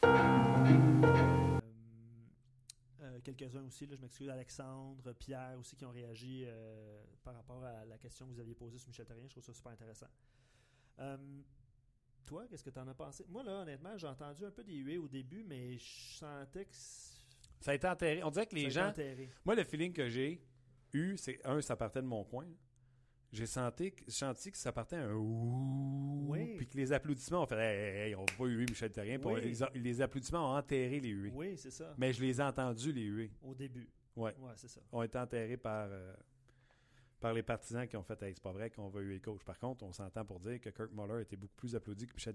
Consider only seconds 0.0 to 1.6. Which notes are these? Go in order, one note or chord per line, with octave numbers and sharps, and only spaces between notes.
C2 A#4
C2
A#2
C3
D#3
C3
F2 A#4
F2